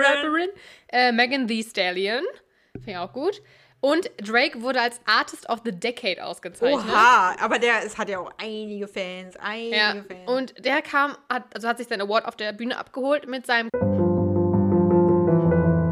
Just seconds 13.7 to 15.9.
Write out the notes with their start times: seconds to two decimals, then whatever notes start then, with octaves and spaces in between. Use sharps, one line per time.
13.74 B4
13.81 G2 C5
13.98 F3
14.17 G2
14.36 F3
14.53 G2
14.72 F3
14.90 F3
15.09 F3
15.27 E3 B4
15.45 F2
15.51 B4
15.64 E3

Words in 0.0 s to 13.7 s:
Rapperin äh, Megan Thee Stallion. Finde ich auch gut. Und Drake wurde als Artist of the Decade ausgezeichnet. Oha, aber der es hat ja auch einige Fans, einige Ja, Fans. und der kam, hat, also hat sich seinen Award auf der Bühne abgeholt mit seinem